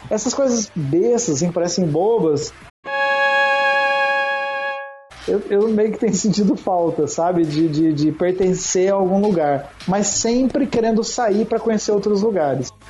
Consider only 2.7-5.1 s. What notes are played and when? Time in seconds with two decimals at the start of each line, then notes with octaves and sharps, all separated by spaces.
2.89 C#5 G#5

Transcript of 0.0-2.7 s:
Essas coisas bestas, assim, parecem bobas,